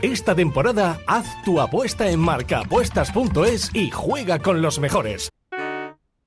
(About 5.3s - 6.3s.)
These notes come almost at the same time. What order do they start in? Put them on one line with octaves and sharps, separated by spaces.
F#4 D3 D#4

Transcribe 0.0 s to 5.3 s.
Esta temporada, haz tu apuesta en marcaapuestas.es y juega con los mejores.